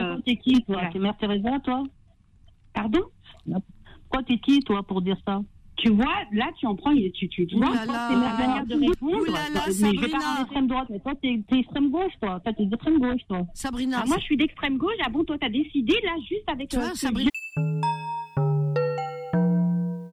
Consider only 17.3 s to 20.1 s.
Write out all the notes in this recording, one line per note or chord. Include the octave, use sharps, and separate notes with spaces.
E7
D#3
A#5
D3
B4
G5
F3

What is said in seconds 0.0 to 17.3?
euh, T'es qui, toi voilà. T'es Mère Teresa, toi? Pardon? Pourquoi t'es qui, toi, pour dire ça? Tu vois, là tu en prends, tu tu, tu vois, c'est là. ma manière de répondre. Mais je vais pas Extrême droite, mais toi, t'es t'es extrême gauche, toi. Toi, t'es d'extrême gauche, toi. Sabrina, Ah, moi, je suis d'extrême gauche. Ah bon, toi, t'as décidé là juste avec Tu euh, que Sabrina.